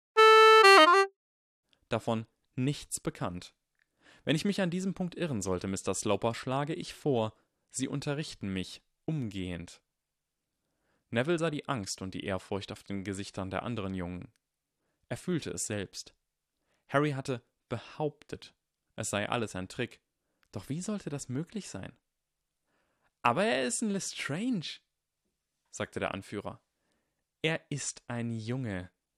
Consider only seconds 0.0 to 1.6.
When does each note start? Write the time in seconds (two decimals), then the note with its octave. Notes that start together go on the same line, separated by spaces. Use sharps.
0.18 A4
0.63 G4
0.78 D#4
0.86 F4
0.94 G4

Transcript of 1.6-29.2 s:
davon nichts bekannt. Wenn ich mich an diesem Punkt irren sollte, Mr. Sloper, schlage ich vor, Sie unterrichten mich umgehend. Neville sah die Angst und die Ehrfurcht auf den Gesichtern der anderen Jungen. Er fühlte es selbst. Harry hatte behauptet, es sei alles ein Trick. Doch wie sollte das möglich sein? Aber er ist ein Lestrange, sagte der Anführer. Er ist ein Junge,